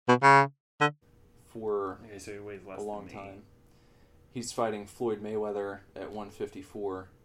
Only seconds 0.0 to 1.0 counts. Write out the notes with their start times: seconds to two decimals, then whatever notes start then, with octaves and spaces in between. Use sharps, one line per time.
0.09 B2
0.23 C#3
0.81 D3